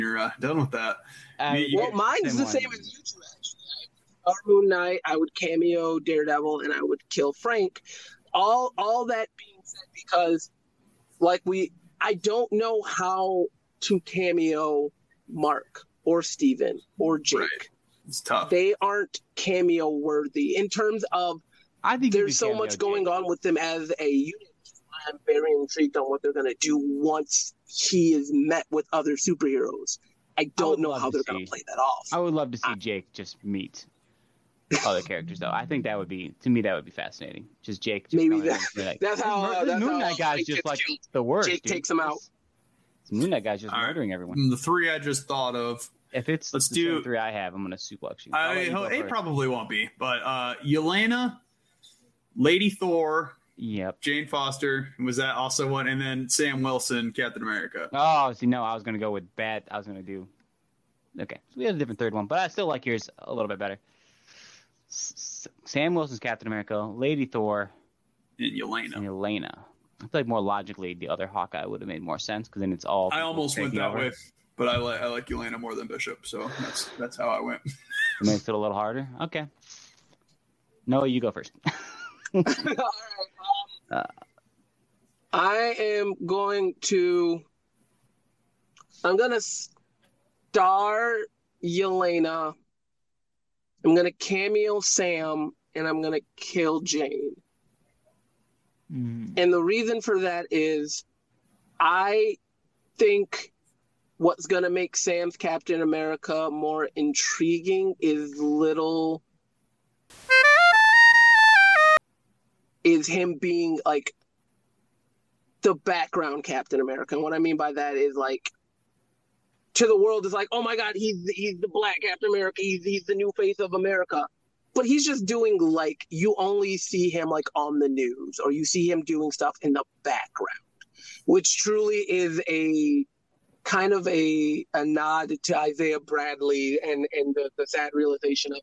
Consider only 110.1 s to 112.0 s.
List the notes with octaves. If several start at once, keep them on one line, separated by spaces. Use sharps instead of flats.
C5
D5
F5
A5
A#5
A#5
A5
G5
D#5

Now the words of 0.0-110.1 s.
you're uh, done with that I- you- Well, mine's the one. same as you two, actually. I would Moon Knight, I would cameo Daredevil, and I would kill Frank. All, all that being said, because like we, I don't know how to cameo Mark or Steven or Jake. Right. it's tough They aren't cameo worthy in terms of I think there's so much going Jake. on with them as a unit. I'm very intrigued on what they're going to do once he is met with other superheroes. I don't know how they're going to play that off. I would love to see Jake just meet other characters, though. I think that would be to me that would be fascinating. Just Jake. Just Maybe coming in that- and be like, that's this how- Mur- this that's Moon Knight guy's just like killed. the worst. Jake dude. takes him out. Moon Knight guy's just All right. murdering everyone. the three i just thought of If it's Let's the do- three I have, I'm gonna suplex you. I, you it first. probably won't be, but uh, Yelena, Lady Thor, Yep. Jane Foster was that also one, and then Sam Wilson, Captain America. Oh, see, no, I was gonna go with Bat. I was gonna do. Okay, so we had a different third one, but I still like yours a little bit better. S- Sam Wilson's Captain America, Lady Thor, And Yelena. and Elena. I feel like more logically, the other Hawkeye would have made more sense because then it's all. I almost went that over. way, but I like I like Yelena more than Bishop, so that's that's how I went. It makes it a little harder. Okay. No, you go first. All right, um, Uh. I am going to. I'm gonna star Yelena. I'm gonna cameo Sam, and I'm gonna kill Jane. Mm-hmm. And the reason for that is I think what's going to make Sam's Captain America more intriguing is little